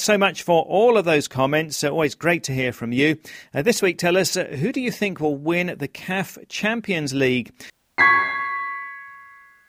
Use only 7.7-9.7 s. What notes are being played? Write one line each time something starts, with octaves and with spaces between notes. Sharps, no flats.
C#6 G#6 B6 C7